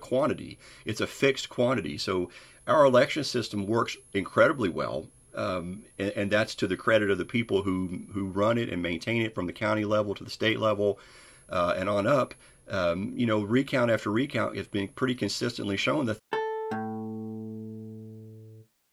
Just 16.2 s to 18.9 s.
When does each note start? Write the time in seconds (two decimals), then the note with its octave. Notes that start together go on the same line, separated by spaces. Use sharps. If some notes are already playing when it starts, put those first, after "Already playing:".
16.33 A4
16.71 A2